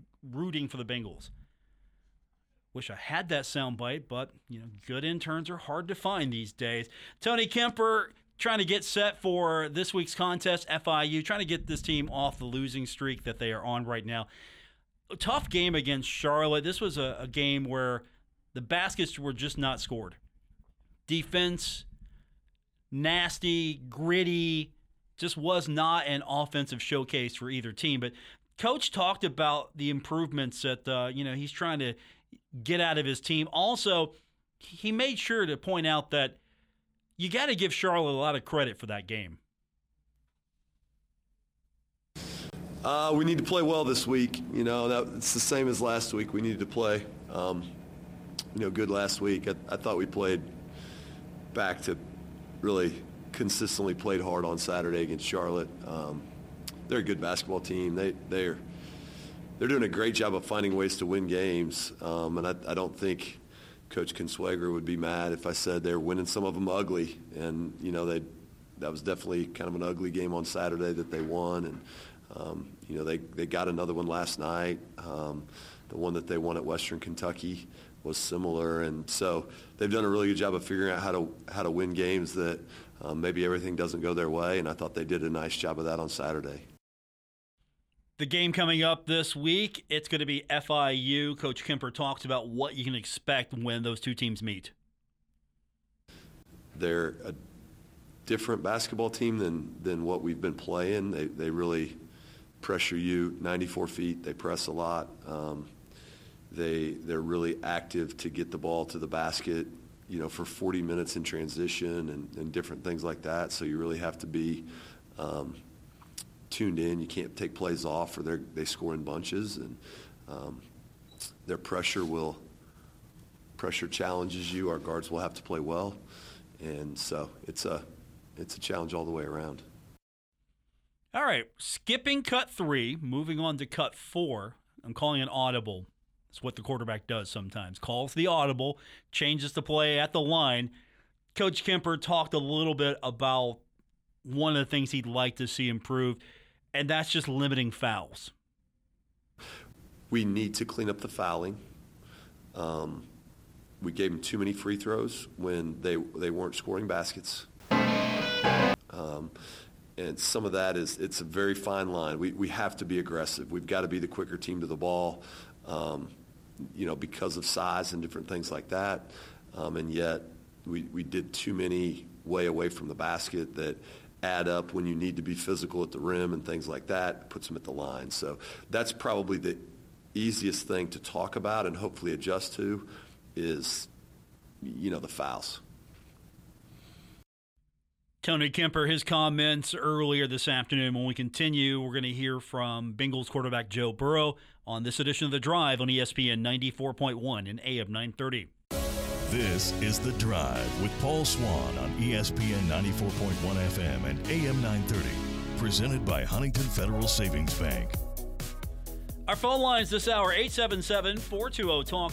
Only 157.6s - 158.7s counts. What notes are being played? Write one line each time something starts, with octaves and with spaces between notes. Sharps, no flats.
G2 B2 A3 C4
A3 D#5
B4
C2 G3 F4 B4 G#5
B3 C4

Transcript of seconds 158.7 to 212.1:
Um, and some of that is it's a very fine line. We, we have to be aggressive. We've got to be the quicker team to the ball. Um, you know, because of size and different things like that. Um, and yet we, we did too many way away from the basket that add up when you need to be physical at the rim and things like that, puts them at the line. So that's probably the easiest thing to talk about and hopefully adjust to is, you know, the fouls. Tony Kemper, his comments earlier this afternoon. When we continue, we're going to hear from Bengals quarterback Joe Burrow on this edition of The Drive on ESPN 94.1 and AM 930. This is The Drive with Paul Swann on ESPN 94.1 FM and AM 930. Presented by Huntington Federal Savings Bank. Our phone lines this hour 877 420 TALK.